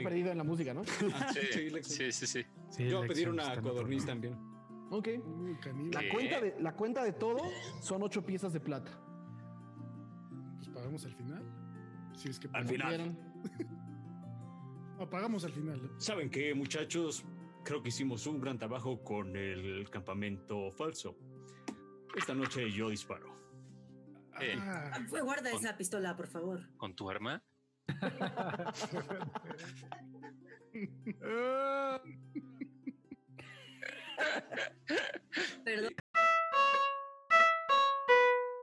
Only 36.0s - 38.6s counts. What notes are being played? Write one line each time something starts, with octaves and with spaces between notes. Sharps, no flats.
E5
C#5
E5
C#5
B4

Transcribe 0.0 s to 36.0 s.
también. perdido en la música, ¿no? Ah, Sí, sí, sí, sí, sí. Sí, Yo voy a pedir una codorniz también. Ok. Uy. La cuenta, de, la cuenta de todo son ocho piezas de plata. Pues pagamos al final. Si es que Al final. quieran. No, pagamos al final. ¿Saben qué, muchachos? Creo que hicimos un gran trabajo con el campamento falso. Esta noche yo disparo. Eh. Ah, Fue, guarda Con- esa pistola, por favor. ¿Con tu arma? Perdón.